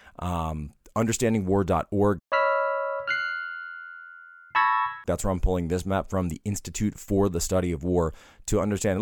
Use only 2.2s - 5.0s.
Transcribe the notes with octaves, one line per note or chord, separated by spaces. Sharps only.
C#5 D#5 B5 E6 F6 B6
F6 F#6 C7
A5 B5 C#6 E6 G#6 A#6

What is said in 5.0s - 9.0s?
That's where I'm pulling this map from, the Institute for the Study of War, to understand.